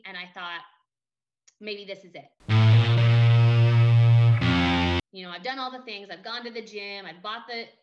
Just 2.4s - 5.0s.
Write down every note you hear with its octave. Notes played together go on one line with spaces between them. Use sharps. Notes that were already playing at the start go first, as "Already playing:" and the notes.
A2
A#2
A#2
F2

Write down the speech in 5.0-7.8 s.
You know, I've done all the things, I've gone to the gym, I've bought the